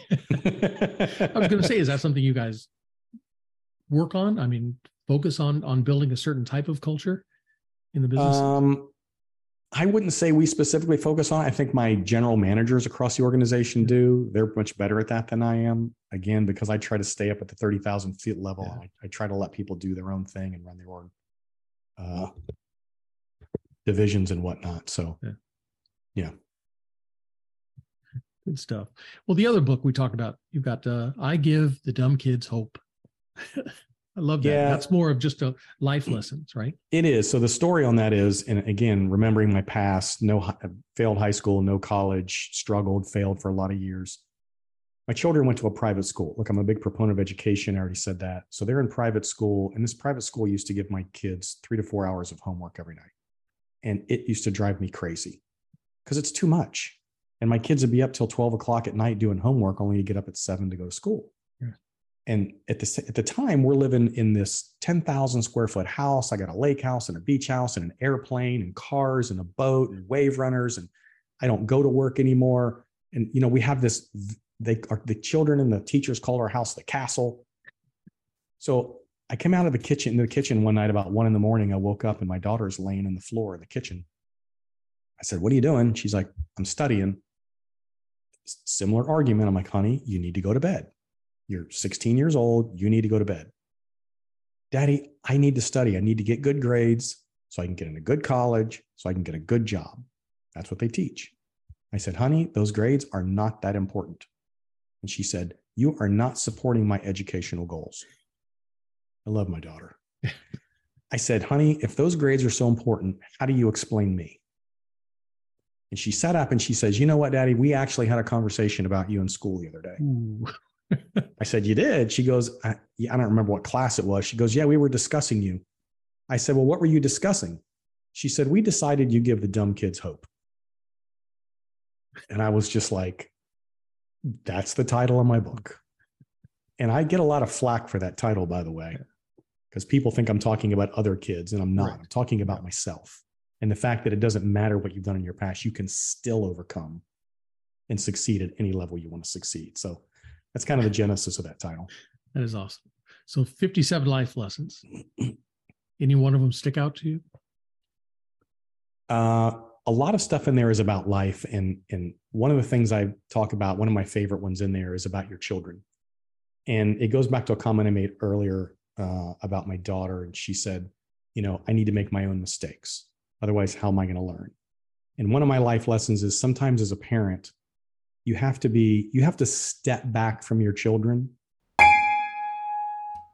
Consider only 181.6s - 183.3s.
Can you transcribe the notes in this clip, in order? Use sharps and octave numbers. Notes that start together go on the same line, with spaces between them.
G#5 C7 D7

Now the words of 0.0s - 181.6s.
I was going to say, is that something you guys work on? I mean, focus on on building a certain type of culture in the business. Um, I wouldn't say we specifically focus on. It. I think my general managers across the organization do. They're much better at that than I am. Again, because I try to stay up at the thirty thousand feet level. Yeah. I, I, try to let people do their own thing and run their own uh, divisions and whatnot. So, yeah. yeah. Good stuff. Well, the other book we talked about, you've got uh, I Give the Dumb Kids Hope. I love that. Yeah. That's more of just a life lessons, right? It is. So the story on that is, and again, remembering my past, no failed high school, no college, struggled, failed for a lot of years. My children went to a private school. Look, I'm a big proponent of education. I already said that. So they're in private school, and this private school used to give my kids three to four hours of homework every night. And it used to drive me crazy because it's too much and my kids would be up till 12 o'clock at night doing homework only to get up at seven to go to school. Yeah. and at the, at the time we're living in this 10,000 square foot house. I got a lake house and a beach house and an airplane and cars and a boat and wave runners and i don't go to work anymore. And you know we have this they are the children and the teachers call our house the castle. So i came out of the kitchen in the kitchen one night about one in the morning. I woke up and my daughter's laying in the floor in the kitchen. I said, What are you doing? She's like, I'm studying similar argument. I'm like, honey, you need to go to bed. You're 16 years old. You need to go to bed. Daddy, I need to study. I need to get good grades so I can get in a good college, so I can get a good job. That's what they teach. I said, Honey, those grades are not that important. And she said, You are not supporting my educational goals. I love my daughter. I said, Honey, if those grades are so important, how do you explain me? And she sat up and she says, You know what, Daddy? We actually had a conversation about you in school the other day. I said, You did? She goes, I, I don't remember what class it was. She goes, Yeah, we were discussing you. I said, Well, what were you discussing? She said, We decided you give the dumb kids hope. And I was just like, That's the title of my book. And I get a lot of flack for that title, by the way, because people think I'm talking about other kids, and I'm not. Right. I'm talking about myself. And the fact that it doesn't matter what you've done in your past, you can still overcome and succeed at any level you want to succeed. So that's kind of the genesis of that title. That is awesome. So 57 life lessons. Any one of them stick out to you? Uh, a lot of stuff in there is about life. And, and one of the things I talk about, one of my favorite ones in there is about your children. And it goes back to a comment I made earlier uh, about my daughter. And she said, you know, I need to make my own mistakes. Otherwise, how am I going to learn? And one of my life lessons is sometimes as a parent, you have to be, you have to step back from your children